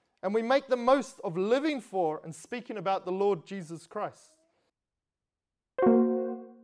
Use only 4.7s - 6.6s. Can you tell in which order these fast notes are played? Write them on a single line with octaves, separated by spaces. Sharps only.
C5 F#4 A#3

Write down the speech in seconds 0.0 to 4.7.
and we make the most of living for and speaking about the Lord Jesus Christ,